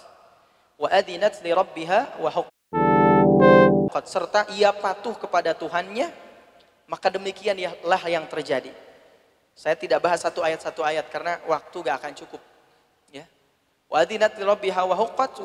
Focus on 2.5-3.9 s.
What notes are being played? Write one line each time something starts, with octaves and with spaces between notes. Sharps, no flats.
E2 D3 G3 A4
C5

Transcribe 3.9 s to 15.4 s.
serta ia patuh kepada Tuhannya maka demikianlah yang terjadi. Saya tidak bahas satu ayat satu ayat karena waktu gak akan cukup. Ya. Wa adinat rabbiha wa huqqat.